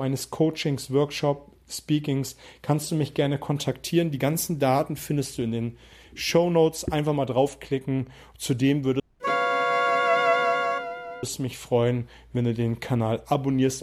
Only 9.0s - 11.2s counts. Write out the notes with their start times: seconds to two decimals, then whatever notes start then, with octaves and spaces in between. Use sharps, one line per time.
9.24 B4 C#5 F5